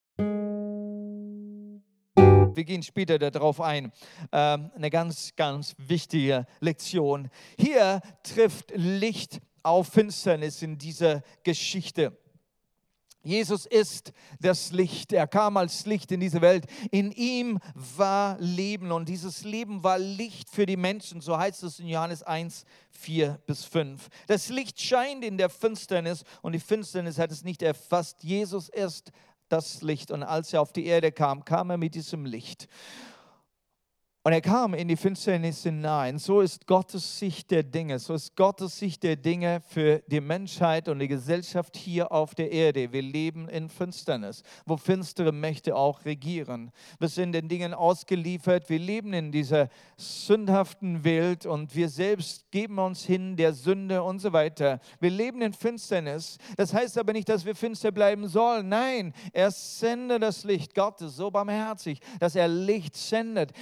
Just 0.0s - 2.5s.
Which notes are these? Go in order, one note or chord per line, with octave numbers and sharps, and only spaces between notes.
G#3
D2 G2 D4 F#4 G4 G#5